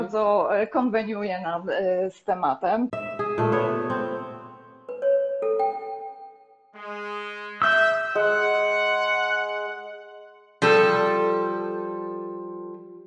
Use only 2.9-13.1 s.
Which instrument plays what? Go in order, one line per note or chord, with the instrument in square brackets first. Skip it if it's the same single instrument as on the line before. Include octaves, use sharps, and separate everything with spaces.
[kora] E5
G#4
A#2 A3
B3 C#5 E5
C4
[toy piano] B4
C#5
A4
G5
[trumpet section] G#3
[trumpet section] E5 [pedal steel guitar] E6 G6
[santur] G#3 [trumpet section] F#5
[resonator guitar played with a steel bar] F3 G3 A4